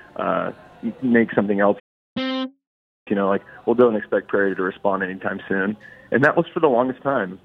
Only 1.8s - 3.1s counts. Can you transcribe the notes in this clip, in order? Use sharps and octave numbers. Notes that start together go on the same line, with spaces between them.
C4